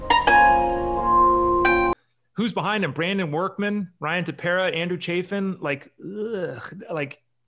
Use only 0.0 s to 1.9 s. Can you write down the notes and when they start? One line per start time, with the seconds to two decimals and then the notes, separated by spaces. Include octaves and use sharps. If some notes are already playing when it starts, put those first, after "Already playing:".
Already playing: C4 D#4 A#4 D#5
0.10 A#5
0.27 F3 A#3 C#4 G#5
0.96 A#3 F4 C5
1.65 A#3 C#4 F4 G5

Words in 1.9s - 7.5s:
Who's behind him? Brandon Workman, Ryan Tepera, Andrew Chafin. Like, ugh, like